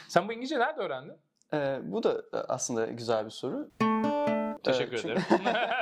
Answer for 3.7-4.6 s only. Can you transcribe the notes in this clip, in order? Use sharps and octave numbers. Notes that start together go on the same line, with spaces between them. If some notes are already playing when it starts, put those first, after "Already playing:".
A3
D4
A3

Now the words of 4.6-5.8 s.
Ee, Teşekkür çünkü- ederim.